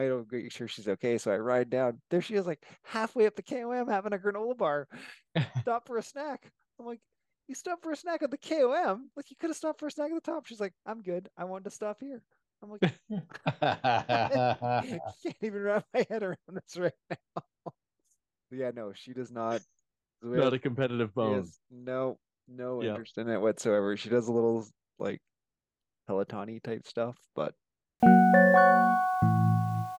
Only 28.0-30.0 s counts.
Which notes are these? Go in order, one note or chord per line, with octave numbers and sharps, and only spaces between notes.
F#3 A#3 F#5 F#6
C5 C#5 A6
F#5 C#6 F#6
A2 E3